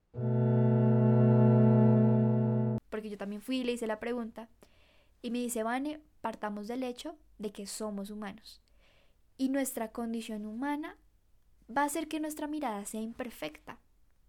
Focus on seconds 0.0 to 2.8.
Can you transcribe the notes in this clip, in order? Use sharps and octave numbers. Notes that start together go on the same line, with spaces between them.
B2 A3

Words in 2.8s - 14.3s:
porque yo también fui y le hice la pregunta, y me dice, Vane, partamos del hecho de que somos humanos. Y nuestra condición humana va a hacer que nuestra mirada sea imperfecta.